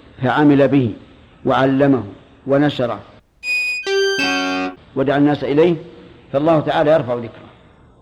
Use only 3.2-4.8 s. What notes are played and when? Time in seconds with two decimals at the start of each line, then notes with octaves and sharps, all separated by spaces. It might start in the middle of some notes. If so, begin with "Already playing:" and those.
3.45 D#7
3.87 G4 G6
4.19 C#4 F#4 E7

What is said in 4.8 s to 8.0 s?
ودعا الناس إليه فالله تعالى يرفع ذكره.